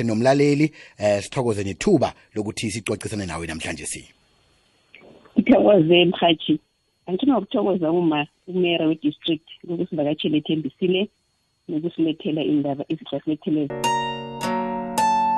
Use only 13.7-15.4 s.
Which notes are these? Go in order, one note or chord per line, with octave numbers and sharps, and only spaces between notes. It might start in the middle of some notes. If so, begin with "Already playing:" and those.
Already playing: C#3 F#3 A#3 D4
A#5
D3 F#3 A#3
A5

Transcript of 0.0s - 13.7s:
nomlaleli eh sithokoze nethuba lokuthi sicocisane nawe namhlanje si. Ngithokoze mhathi angithina ngokuthokoza uma umera we-district ngokusivakatshela ethembisile. Nokusilethela indaba ezihlasilethele